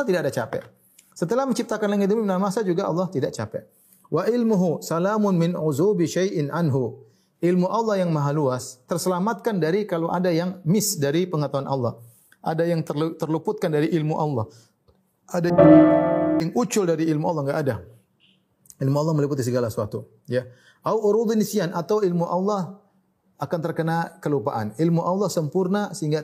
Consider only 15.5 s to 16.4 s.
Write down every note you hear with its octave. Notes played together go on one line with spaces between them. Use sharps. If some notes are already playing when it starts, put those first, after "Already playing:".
Already playing: F3
D#3 D5 E5